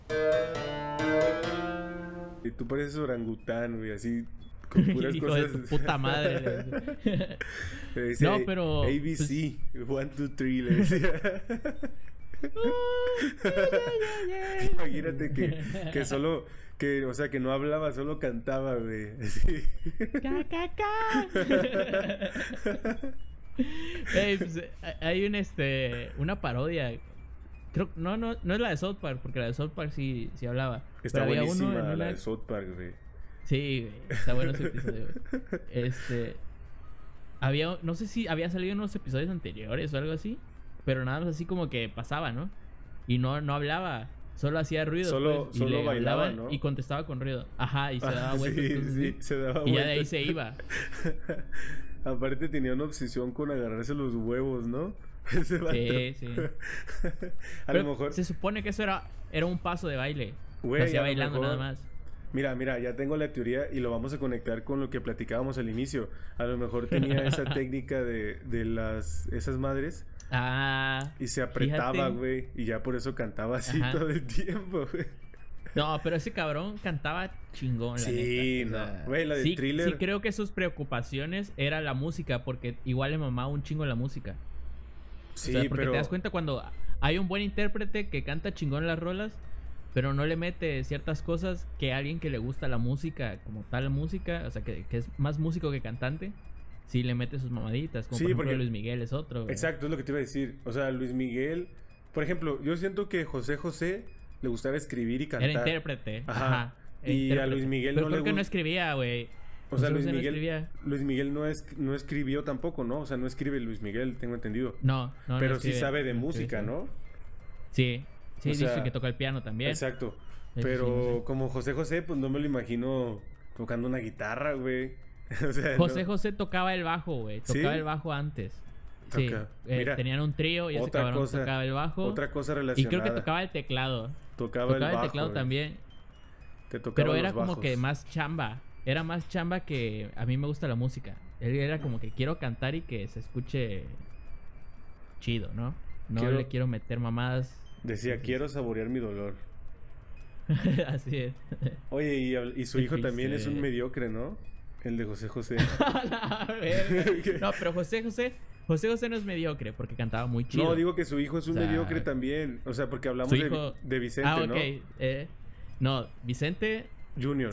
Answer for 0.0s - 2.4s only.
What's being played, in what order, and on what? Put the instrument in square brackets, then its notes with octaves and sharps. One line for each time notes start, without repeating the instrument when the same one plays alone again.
[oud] D#3
E3
D3
D#3
E3
F3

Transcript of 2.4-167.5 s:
y tú pareces orangután, güey, así con puras Hijo cosas. de tu puta madre. le decía. No, pero, ABC, one, two, three, le decía. Imagínate que, que solo, que, o sea, que no hablaba, solo cantaba, güey. Así. Ca, ca, ca. Ey, pues, hay un este una parodia. Creo no no no es la de South Park, porque la de South Park sí, sí hablaba. Está Pero había buenísima uno en la una- de South Park, güey. Sí, güey, está bueno ese episodio. güey. Este había no sé si había salido en unos episodios anteriores o algo así, pero nada más así como que pasaba, ¿no? Y no no hablaba, solo hacía ruido Solo- pues, y solo bailaba, ¿no? y contestaba con ruido. Ajá, y se Ah, daba vueltas. sí, sí, se daba y ya de ahí se iba. Aparte tenía una obsesión con agarrarse los huevos, ¿no? Ese. Sí, sí. a Pero lo mejor. Se supone que eso era, era un paso de baile. Güey, Lo hacía bailando mejor- nada más. Mira, mira, ya tengo la teoría y lo vamos a conectar con lo que platicábamos al inicio. A lo mejor tenía esa técnica de, de las esas madres Ah. Y se apretaba, güey. Y ya por eso cantaba así Ajá. todo el tiempo, güey. No, pero ese cabrón cantaba chingón, la Sí, neta. No. Güey, la de sí, Thriller. Sí, creo que sus preocupaciones era la música, porque igual le mamaba un chingo la música. Sí, o sea, porque pero. te das cuenta cuando hay un buen intérprete que canta chingón las rolas, pero no le mete ciertas cosas que alguien que le gusta la música, como tal música, o sea, que, que es más músico que cantante, sí le mete sus mamaditas. Como Sí, por ejemplo porque- Luis Miguel es otro. güey. Exacto, es lo que te iba a decir. O sea, Luis Miguel. Por ejemplo, yo siento que José José le gustaba escribir y cantar. Era intérprete. Ajá. Ajá. era Y a. Luis Miguel pero no creo le que no escribía, güey. O sea, Luis no Miguel, escribía. Luis Miguel no, es, no escribió tampoco, ¿no? O sea, no escribe Luis Miguel, tengo entendido. No, no. no Pero sí sabe de no música. ¿no? Sí. Sí, O dice que toca el piano también. Exacto. Sí, Pero no como José José, pues no me lo imagino tocando una guitarra, güey. o sea, José no. José tocaba el bajo, güey. Tocaba ¿Sí? el bajo antes. Sí. Eh, Mira, tenían un trío y ese cabrón cosa- tocaba el bajo. Otra cosa y relacionada. creo que tocaba el teclado. Tocaba, Tocaba, el, teclado güey. también. Te tocaba Pero los era como que más chamba. Era más chamba que a mí me gusta la música. Él era como que quiero cantar y que se escuche chido, ¿no? No Quiero- le quiero meter mamadas. Decía, quiero saborear mi dolor. Así es. Oye, y, y su hijo también es un mediocre, ¿no? El de José José. A verga. no, pero José José, José José no es mediocre porque cantaba muy chido. No, digo que su hijo es un O sea, mediocre también. O sea, porque hablamos de, de Vicente, ah. ¿no? eh, no, Vicente, Junior.